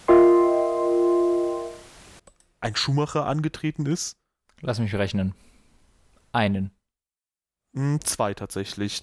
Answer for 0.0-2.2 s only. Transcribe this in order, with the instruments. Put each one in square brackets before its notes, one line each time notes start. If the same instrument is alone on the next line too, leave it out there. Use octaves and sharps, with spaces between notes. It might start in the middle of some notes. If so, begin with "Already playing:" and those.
[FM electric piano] F4 A#4 D#5 E5 G5 C6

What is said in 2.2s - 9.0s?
ein Schumacher angetreten ist? Lass mich rechnen. Einen. Hm, zwei tatsächlich.